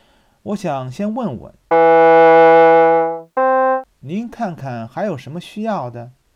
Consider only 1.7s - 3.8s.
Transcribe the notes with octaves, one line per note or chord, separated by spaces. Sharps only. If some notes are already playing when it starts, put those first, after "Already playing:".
E3
C4